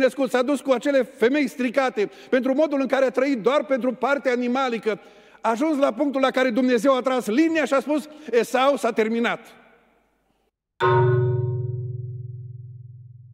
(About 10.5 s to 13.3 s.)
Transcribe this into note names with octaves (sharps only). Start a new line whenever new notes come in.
G#2 B2 D3 F#4 A#5